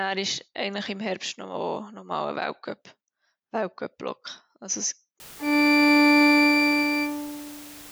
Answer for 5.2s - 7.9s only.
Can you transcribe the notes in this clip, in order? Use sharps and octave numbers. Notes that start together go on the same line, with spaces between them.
D4 D7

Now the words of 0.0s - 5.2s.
dann ist eigentlich im Herbst nochmal, nochmal ein Weltcup, Weltcup-Block. Also es